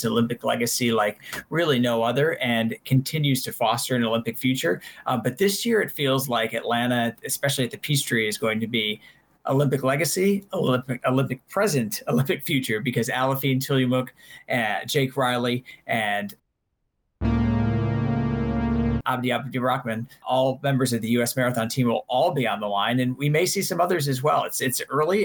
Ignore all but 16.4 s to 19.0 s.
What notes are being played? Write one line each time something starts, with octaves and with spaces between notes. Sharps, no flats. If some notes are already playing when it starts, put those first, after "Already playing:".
C#2 A2 A#3